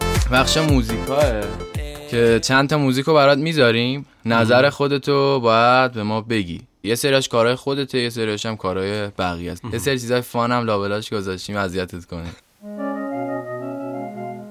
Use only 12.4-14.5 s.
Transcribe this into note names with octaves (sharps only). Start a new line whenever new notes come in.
G#3
C#4 D5
C#4 D#5
B2 F5
B2 D#5
B2 D#5
C#4 E5
B2 E5
G#3 F5
B2
F5
G#3